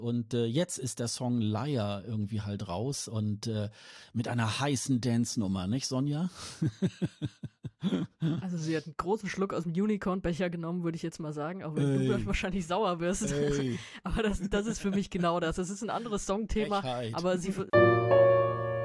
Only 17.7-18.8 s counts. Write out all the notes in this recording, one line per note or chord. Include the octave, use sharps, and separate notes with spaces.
A#2 F#3 D5
C#5